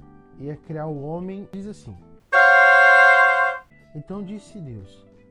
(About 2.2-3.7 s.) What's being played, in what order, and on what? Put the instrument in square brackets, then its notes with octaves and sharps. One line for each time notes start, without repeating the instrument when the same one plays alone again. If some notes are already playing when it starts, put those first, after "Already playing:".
[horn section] C5 C#5 F5 F#5 C6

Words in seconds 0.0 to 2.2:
ia criar o homem, diz assim: